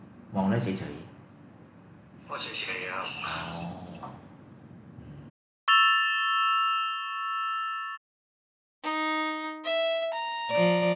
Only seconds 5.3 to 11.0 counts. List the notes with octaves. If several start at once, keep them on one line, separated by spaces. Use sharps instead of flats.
C#6 E6 A6 F7
D#4
E5
A#5
F3 D5